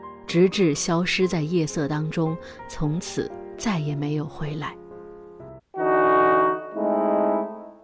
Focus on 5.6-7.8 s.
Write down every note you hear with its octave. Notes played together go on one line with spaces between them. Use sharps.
D3 E3 D#4 F#4
G#3 A3 C4 D#4 E4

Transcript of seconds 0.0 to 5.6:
直至消失在夜色当中，从此再也没有回来。